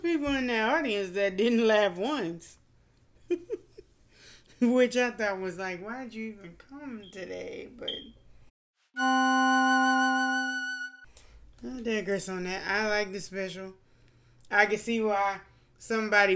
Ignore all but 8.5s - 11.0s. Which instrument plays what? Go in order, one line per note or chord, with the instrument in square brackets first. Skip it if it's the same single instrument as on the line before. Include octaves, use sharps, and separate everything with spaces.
[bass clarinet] C4 [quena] F#6